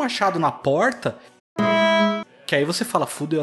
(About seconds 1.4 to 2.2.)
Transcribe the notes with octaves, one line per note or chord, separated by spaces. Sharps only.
G#3 E4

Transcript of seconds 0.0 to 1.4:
machado na porta,